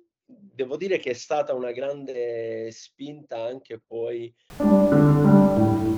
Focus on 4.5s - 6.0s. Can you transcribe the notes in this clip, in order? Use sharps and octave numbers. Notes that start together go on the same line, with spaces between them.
G3 D4
D3
G3 D4
A2